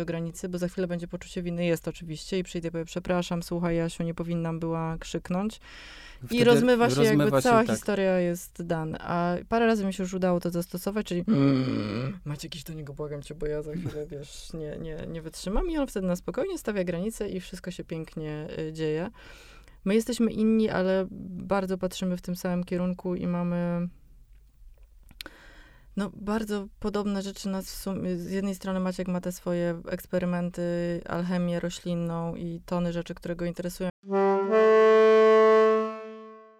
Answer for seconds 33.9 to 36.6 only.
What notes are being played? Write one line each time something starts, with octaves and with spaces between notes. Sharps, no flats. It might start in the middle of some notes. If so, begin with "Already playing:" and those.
G3
A3